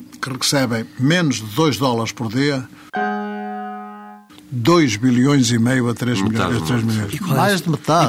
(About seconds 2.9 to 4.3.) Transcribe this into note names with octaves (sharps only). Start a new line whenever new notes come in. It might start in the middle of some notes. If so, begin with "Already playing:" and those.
G#3 F#5 G6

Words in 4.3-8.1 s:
2 bilhões e meio a 3 milhões. A 3 milhões. Mais é, de metade.